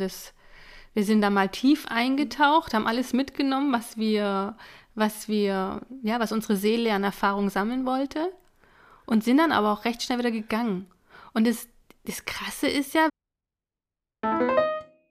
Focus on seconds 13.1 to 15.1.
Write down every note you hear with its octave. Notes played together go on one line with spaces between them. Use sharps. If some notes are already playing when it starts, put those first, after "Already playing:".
A3
E4
B3
C5
D#5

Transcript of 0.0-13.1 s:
das, wir sind da mal tief eingetaucht, haben alles mitgenommen, was wir was wir, ja, was unsere Seele an Erfahrung sammeln wollte und sind dann aber auch recht schnell wieder gegangen. Und das, das Krasse ist ja,